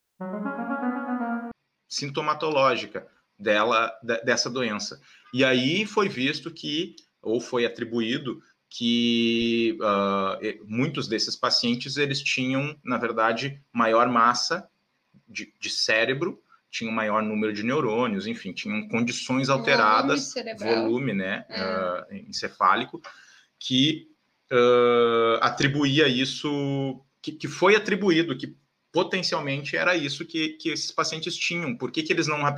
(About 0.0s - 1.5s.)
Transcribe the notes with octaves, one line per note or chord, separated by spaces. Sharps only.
F#3
G#3
C#4
A#3
C#4
B3
C#4
B3
A#3